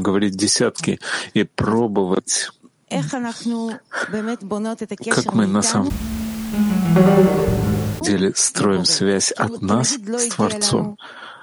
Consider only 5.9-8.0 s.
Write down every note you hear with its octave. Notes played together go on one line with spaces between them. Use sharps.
A3
G#3
F#3
E3
F#3
G3
F#3
D#3
D3
A2
G#2